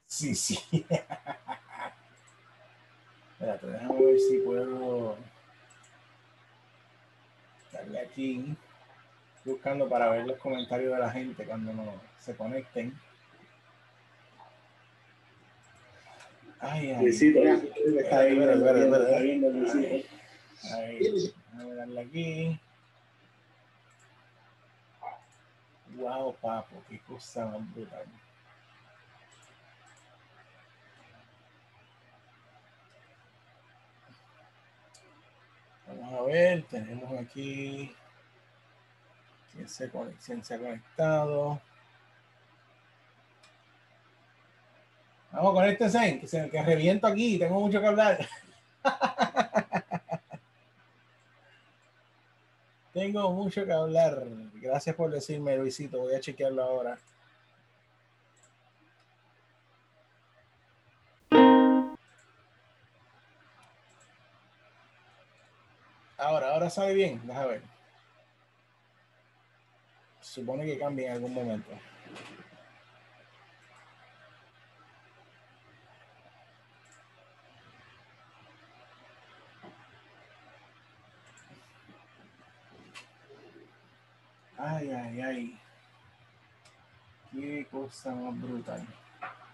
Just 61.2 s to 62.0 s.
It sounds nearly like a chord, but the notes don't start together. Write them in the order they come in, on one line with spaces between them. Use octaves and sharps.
D#4 A#4 C4